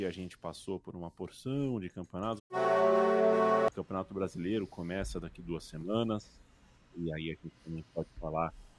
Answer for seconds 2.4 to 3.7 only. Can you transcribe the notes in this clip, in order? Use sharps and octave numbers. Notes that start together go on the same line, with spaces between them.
C3 F#3 A3 F#4
F#4
F#4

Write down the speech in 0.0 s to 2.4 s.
A gente passou por uma porção de campeonatos.